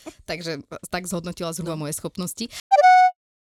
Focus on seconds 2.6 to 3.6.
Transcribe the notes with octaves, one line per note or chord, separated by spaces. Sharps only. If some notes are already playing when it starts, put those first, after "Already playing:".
G5
D5
F#5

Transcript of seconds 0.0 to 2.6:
Takže tak zhodnotila zhruba moje schopnosti.